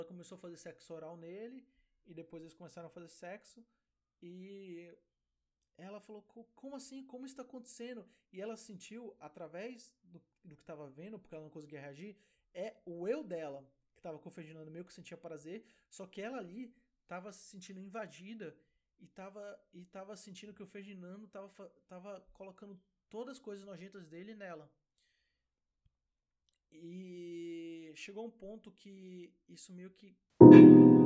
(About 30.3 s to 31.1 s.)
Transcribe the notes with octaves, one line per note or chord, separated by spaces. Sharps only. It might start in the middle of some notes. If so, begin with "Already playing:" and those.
C3 F3 G#3 B3 D#4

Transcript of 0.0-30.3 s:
começou a fazer sexo oral nele, e depois eles começaram a fazer sexo. E ela falou: Como assim? Como está acontecendo? E ela sentiu, através do, do que estava vendo, porque ela não conseguia reagir, é o eu dela, que estava com o Ferdinando, meio que sentia prazer, só que ela ali estava se sentindo invadida e estava e tava sentindo que o Ferdinando estava tava colocando todas as coisas nojentas dele nela. E chegou um ponto que isso meio que